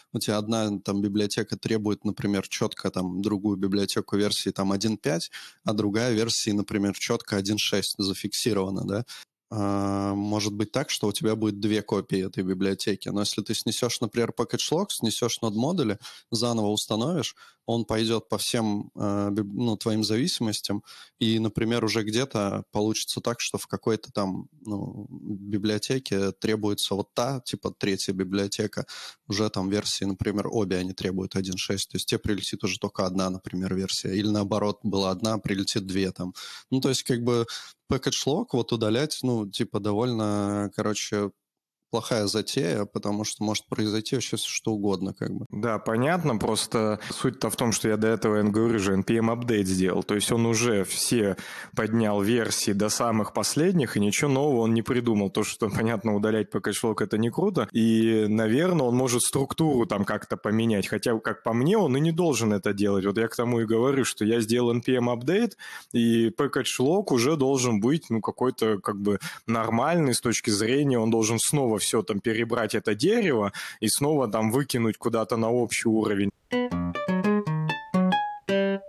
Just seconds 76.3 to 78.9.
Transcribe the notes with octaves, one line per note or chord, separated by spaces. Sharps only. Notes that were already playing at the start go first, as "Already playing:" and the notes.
B3
F2
D5
F#3
G#3
D#3
A5
F#3
G#5
G3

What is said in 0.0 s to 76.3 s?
у тебя одна там библиотека требует, например, четко там другую библиотеку версии там 1.5, а другая версии, например, четко 1.6 зафиксирована, да, может быть так, что у тебя будет две копии этой библиотеки. Но если ты снесешь, например, package снесешь нод модули, заново установишь, он пойдет по всем э, ну, твоим зависимостям, и, например, уже где-то получится так, что в какой-то там ну, библиотеке требуется вот та, типа третья библиотека, уже там версии, например, обе они требуют 1.6, то есть тебе прилетит уже только одна, например, версия, или наоборот, была одна, прилетит две там. Ну, то есть как бы package log вот удалять, ну, типа довольно, короче, плохая затея, потому что может произойти вообще что угодно, как бы. Да, понятно, просто суть-то в том, что я до этого, я говорю же, NPM апдейт сделал, то есть он уже все поднял версии до самых последних, и ничего нового он не придумал. То, что, понятно, удалять по кэшлок это не круто, и, наверное, он может структуру там как-то поменять, хотя, как по мне, он и не должен это делать. Вот я к тому и говорю, что я сделал NPM апдейт, и package log уже должен быть, ну, какой-то, как бы, нормальный с точки зрения, он должен снова все там перебрать это дерево и снова там выкинуть куда-то на общий уровень